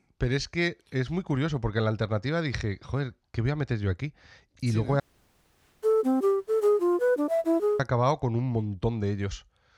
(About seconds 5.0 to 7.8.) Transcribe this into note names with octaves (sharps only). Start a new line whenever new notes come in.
A4
C4
G4
A4
G#4
F4
B4
D4
E5
E4
G#4